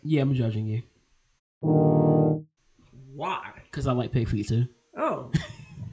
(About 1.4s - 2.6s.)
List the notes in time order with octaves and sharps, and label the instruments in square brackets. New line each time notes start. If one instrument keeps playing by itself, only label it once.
[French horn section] G2 A#2 D3 D#3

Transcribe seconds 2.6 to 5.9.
Why? because I like pig feet too. Oh,